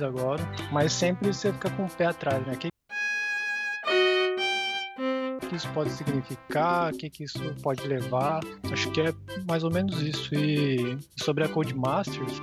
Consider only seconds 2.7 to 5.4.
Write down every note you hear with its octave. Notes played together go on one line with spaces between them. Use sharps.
G#5
F#4 D#5
G5
C4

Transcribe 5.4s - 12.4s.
que isso pode significar, o que, que isso pode levar. Acho que é mais ou menos isso. E sobre a Codemasters,